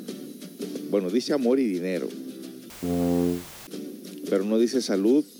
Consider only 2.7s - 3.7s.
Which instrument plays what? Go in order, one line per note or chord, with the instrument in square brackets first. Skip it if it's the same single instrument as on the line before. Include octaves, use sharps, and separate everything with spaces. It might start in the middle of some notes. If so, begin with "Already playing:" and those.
[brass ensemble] F2